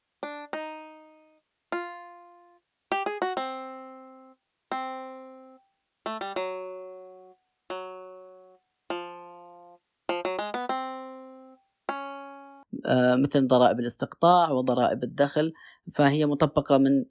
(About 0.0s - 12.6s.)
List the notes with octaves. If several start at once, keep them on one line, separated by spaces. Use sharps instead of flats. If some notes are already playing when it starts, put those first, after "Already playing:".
D4
D#4
F4
G4
G#4
F#4
C4
C4
A3
G3
F#3
F#3
F3
F3
F#3
G#3
B3
C4
C#4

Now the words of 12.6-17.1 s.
آه، مثل ضرائب الاستقطاع وضرائب الدخل فهي مطبقة من